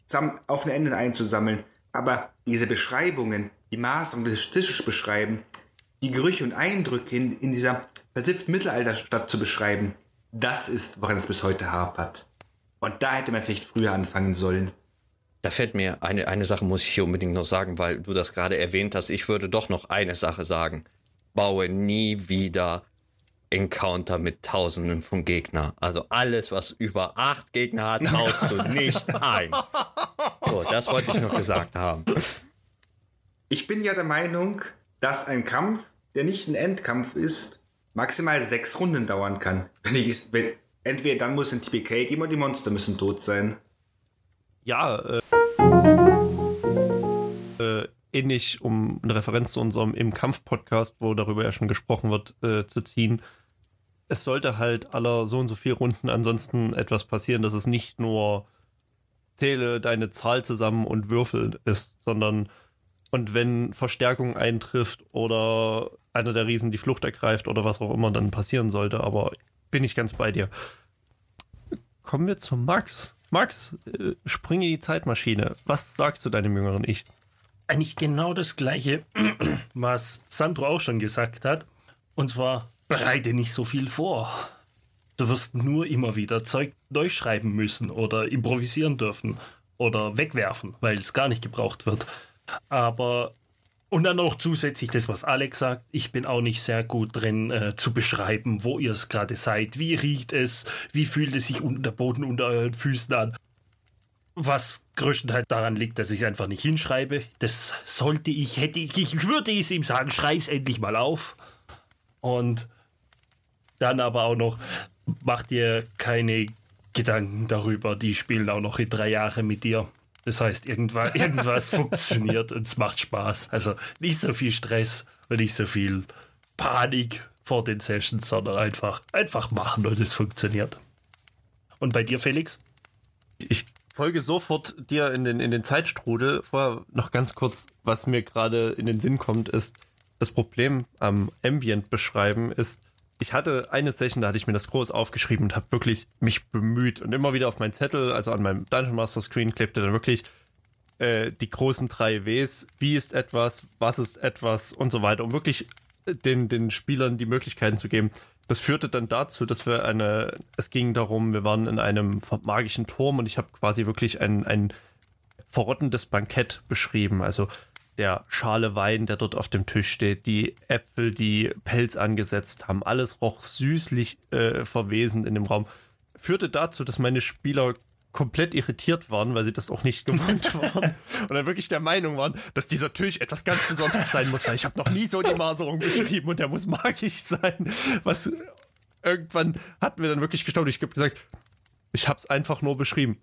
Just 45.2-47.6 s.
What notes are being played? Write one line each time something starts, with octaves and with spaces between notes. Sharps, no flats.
A#4
F2 C3 F#3 G#4
F4
D#4
F4
F#4
G#4
G#4
A#2 F#3 A#4
C5
A#4
G#4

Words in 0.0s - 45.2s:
auf den Enden einzusammeln. Aber diese Beschreibungen, die Maßnahmen des Tisches beschreiben, die Gerüche und Eindrücke in, in dieser versifften Mittelalterstadt zu beschreiben, das ist, woran es bis heute hapert. Und da hätte man vielleicht früher anfangen sollen. Da fällt mir eine, eine Sache muss ich hier unbedingt noch sagen, weil du das gerade erwähnt hast. Ich würde doch noch eine Sache sagen. Baue nie wieder Encounter mit Tausenden von Gegner. Also alles, was über acht Gegner hat, baust du nicht ein. So, das wollte ich noch gesagt haben. Ich bin ja der Meinung, dass ein Kampf, der nicht ein Endkampf ist, maximal sechs Runden dauern kann. Wenn ich, wenn, entweder dann muss ein TPK geben oder die Monster müssen tot sein. Ja,